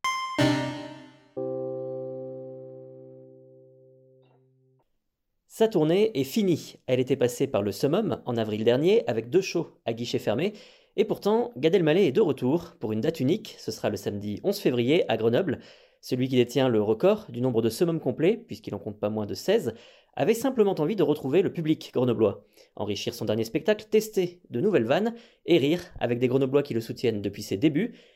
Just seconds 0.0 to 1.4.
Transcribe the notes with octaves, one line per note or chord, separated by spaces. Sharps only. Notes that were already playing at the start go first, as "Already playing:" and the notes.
C6
C3 D4 D#4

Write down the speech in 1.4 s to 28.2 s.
Sa tournée est finie. Elle était passée par le Summum en avril dernier avec deux shows à guichet fermé. Et pourtant, Gad Elmaleh est de retour pour une date unique. Ce sera le samedi 11 février à Grenoble. Celui qui détient le record du nombre de summums complets, puisqu'il en compte pas moins de 16, avait simplement envie de retrouver le public grenoblois, enrichir son dernier spectacle, tester de nouvelles vannes et rire avec des grenoblois qui le soutiennent depuis ses débuts.